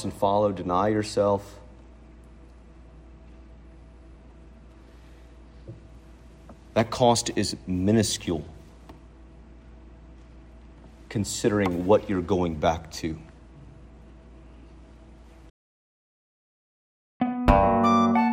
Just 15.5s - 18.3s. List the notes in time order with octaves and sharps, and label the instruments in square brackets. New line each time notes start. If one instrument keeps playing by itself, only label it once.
[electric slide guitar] B3
[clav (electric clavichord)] G2 [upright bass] A#3
[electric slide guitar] F#3
[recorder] D6
[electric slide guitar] F#5 [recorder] A5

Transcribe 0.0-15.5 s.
and follow, deny yourself. That cost is minuscule considering what you're going back to.